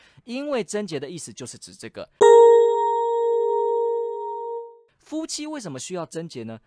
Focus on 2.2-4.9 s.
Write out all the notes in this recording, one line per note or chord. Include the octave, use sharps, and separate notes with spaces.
G#4 A#4 A#5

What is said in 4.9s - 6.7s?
夫妻为什么需要贞洁呢？